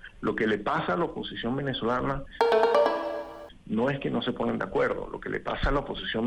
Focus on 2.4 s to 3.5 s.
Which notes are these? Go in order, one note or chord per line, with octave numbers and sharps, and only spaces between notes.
A#4
A3
A#4
D5
E4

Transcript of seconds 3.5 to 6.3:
no es que no se ponen de acuerdo, lo que le pasa a la oposición